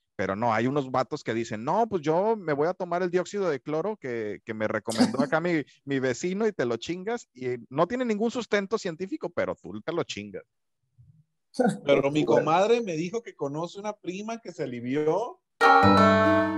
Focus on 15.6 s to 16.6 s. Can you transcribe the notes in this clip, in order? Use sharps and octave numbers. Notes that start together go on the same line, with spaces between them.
C#4 G4 A#4 E6
G2 B4
A3
D#4